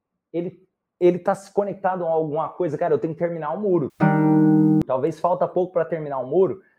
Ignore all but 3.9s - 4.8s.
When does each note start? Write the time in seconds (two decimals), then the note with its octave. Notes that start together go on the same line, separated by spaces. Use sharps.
4.00 D#3 G3 D4 A#4